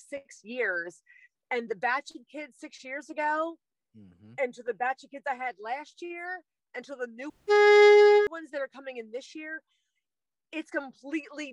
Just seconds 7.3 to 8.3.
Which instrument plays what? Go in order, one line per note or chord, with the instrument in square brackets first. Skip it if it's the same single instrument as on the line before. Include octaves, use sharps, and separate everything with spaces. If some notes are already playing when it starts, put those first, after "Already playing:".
[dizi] G#4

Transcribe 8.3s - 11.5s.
ones that are coming in this year, it's completely